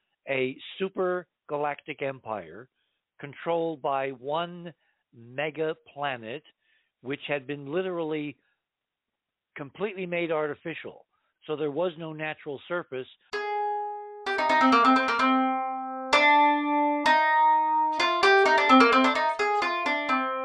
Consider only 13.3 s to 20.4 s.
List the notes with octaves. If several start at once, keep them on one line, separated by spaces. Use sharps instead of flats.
G#4
G4
D#4
D#4
C4
A#3
C4
C4
A#3
C4
D4
D#4
F4
G4
D#4
D4
C4
A#3
C4
D4
D#4
G#4
F4
D4
C4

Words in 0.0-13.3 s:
a super galactic empire controlled by one mega planet, which had been literally completely made artificial. So there was no natural surface.